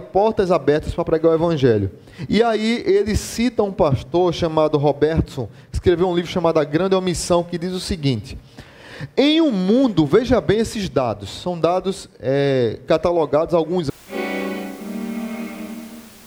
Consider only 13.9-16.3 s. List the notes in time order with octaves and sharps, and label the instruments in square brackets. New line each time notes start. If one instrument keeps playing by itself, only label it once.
[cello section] G3 A3 C#4 D#4 F#4 B4
G3 A3 A#3 D#4